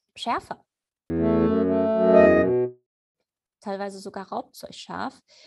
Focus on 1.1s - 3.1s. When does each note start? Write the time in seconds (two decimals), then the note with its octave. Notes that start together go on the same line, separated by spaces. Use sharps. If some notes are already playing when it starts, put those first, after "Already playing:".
Already playing: E2
1.19 A3
1.42 F#2
1.66 A3
1.89 F#2
2.13 E2 D#5
2.36 B2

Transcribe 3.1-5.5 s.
Teilweise sogar raubzeugscharf.